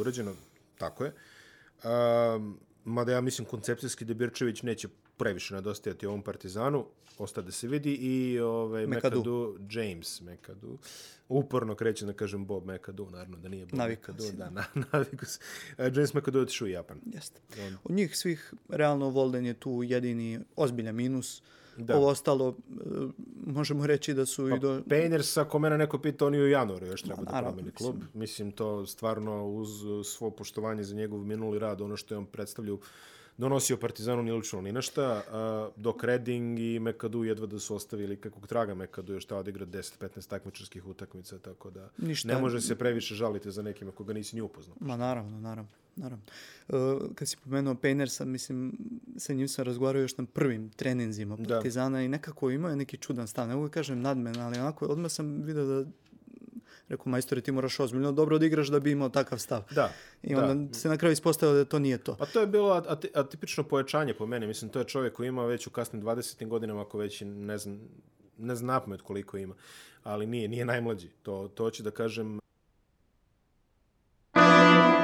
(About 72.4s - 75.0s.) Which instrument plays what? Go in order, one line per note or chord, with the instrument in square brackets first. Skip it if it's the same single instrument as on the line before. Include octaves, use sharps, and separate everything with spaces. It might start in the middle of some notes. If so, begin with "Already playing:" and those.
[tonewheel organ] F3 B3 [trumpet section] D4 [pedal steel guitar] E4 [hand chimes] E5 D#6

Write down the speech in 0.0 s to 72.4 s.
urađeno, tako je. Um, mada ja mislim koncepcijski da Birčević neće previše nedostajati ovom Partizanu, ostaje da se vidi i ovaj, Mekadu. Mekadu, James Mekadu, uporno kreće da kažem Bob Mekadu, naravno da nije Bob Navikao Mekadu, si, da, na, navikao se. Uh, James Mekadu otišao u Japan. Jeste. Od njih svih, realno, Volden je tu jedini ozbiljan minus. Da. Da. Ovo ostalo, e, možemo reći da su i do... Painters, ako mene neko pita, on i u januaru još treba da naravno, promeni klub. Mislim, to stvarno uz svo poštovanje za njegov minuli rad, ono što je on predstavljao, donosio Partizanu nije lično ni našta, dok Redding i Mekadu jedva da su ostavili kakvog traga Mekadu još ta odigra 10-15 takmičarskih utakmica, tako da Ništa. ne može se previše žaliti za nekim ako ga nisi ni upoznao. Ma naravno, naravno. naravno. Uh, kad si pomenuo Pejnersa, mislim, sa njim sam razgovarao još na prvim treninzima Da. Partizana i nekako imao je neki čudan stav. Ne mogu da kažem nadmen, ali onako odmah sam vidio da rekao, majstore, ti moraš ozbiljno dobro da igraš da bi imao takav stav. Da, I onda da. se na kraju ispostavilo da to nije to. Pa to je bilo ati- atipično pojačanje po meni. Mislim, to je čovjek koji ima već u kasnim 20. godinama, ako već ne znam, ne znam napamet koliko ima, ali nije, nije najmlađi. To, to će da kažem,